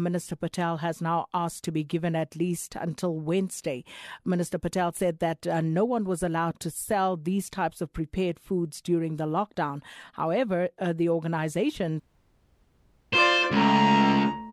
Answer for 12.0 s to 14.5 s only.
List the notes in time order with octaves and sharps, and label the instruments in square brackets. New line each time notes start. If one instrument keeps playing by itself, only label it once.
[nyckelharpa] F4 D5 [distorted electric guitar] C5
[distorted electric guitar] C#2 [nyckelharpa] A3 A#5